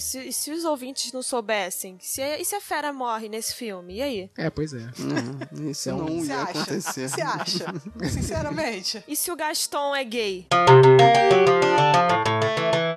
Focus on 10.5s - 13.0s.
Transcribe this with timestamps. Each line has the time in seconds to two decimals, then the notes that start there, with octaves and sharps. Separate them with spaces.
10.51 F3
10.67 C3
10.83 C3
10.99 A#3
11.14 G4
11.31 F#3
11.47 F3
11.62 D4
11.78 D3
11.94 F3
12.09 A2
12.26 A2
12.42 A3
12.57 E3
12.73 E3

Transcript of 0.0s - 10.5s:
E se, se os ouvintes não soubessem? Se, e se a fera morre nesse filme? E aí? É, pois é. Uhum, isso não Você ia acha? acontecer. Você acha? Sinceramente. E se o Gaston é gay?